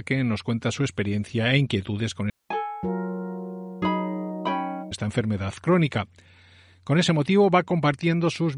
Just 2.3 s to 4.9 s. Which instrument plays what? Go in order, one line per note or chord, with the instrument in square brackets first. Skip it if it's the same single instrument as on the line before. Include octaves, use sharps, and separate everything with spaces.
[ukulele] A4 G#5
[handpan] F#3 F4 A#4
[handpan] F#3 D#4 [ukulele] G#4 B5
[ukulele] C#4 G5 B5